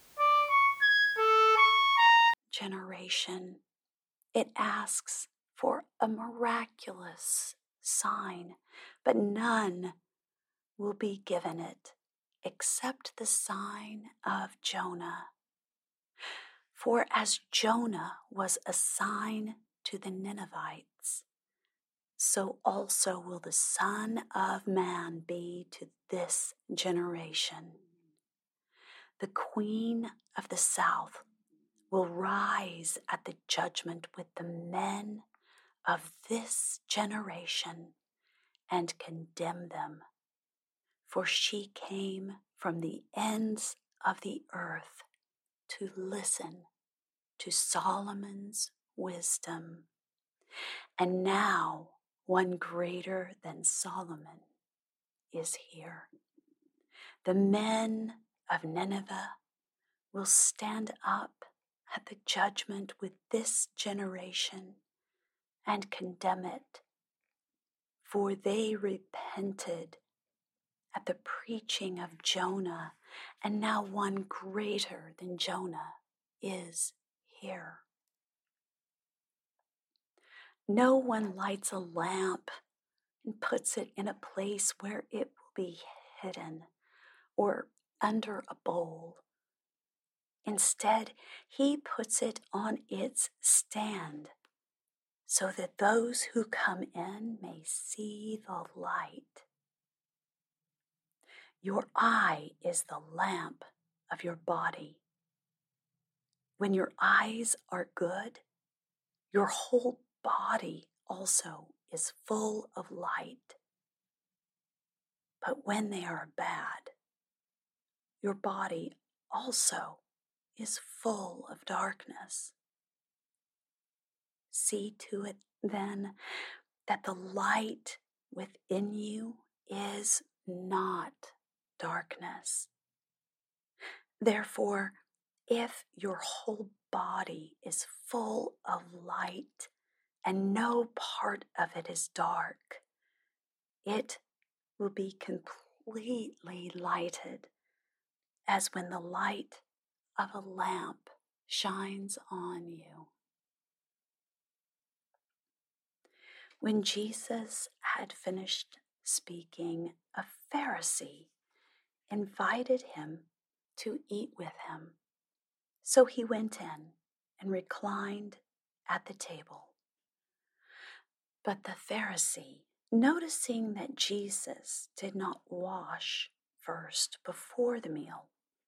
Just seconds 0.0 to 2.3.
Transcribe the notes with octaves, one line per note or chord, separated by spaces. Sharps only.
D5
C#6
G#6
A4
C#6
A#5